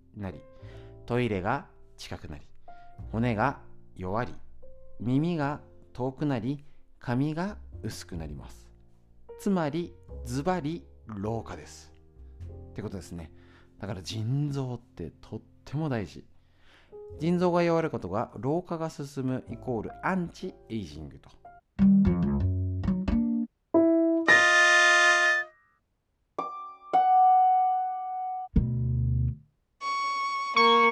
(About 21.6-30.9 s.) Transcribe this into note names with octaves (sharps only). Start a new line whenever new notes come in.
D#3 G3
F2 E3
C#2
F#2
F#3 D#4
A#3 D4
E4
F4 D#5 A6 A#6
D6
F#5
D2 B2
C#6
A#3 C#6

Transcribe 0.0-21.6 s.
なり、トイレが近くなり、骨が弱り、耳が遠くなり、髪が薄くなります。つまり、ズバリ老化です。ってことですね。だから腎臓ってとっても大事。腎臓が弱ることが老化が進むイコールアンチエイジングと